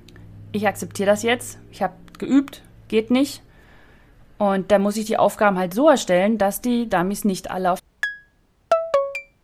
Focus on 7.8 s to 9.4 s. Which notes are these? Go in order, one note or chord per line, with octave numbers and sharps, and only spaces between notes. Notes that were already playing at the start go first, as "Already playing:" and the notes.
G#6
E5
C#5
D7